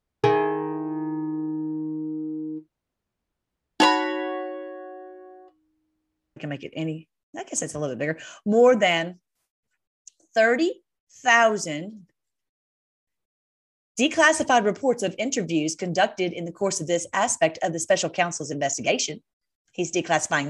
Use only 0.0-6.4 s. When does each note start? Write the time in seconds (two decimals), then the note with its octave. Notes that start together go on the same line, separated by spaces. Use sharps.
0.24 D#3 E4 G#4
3.80 D#4 F#4 C#5 B5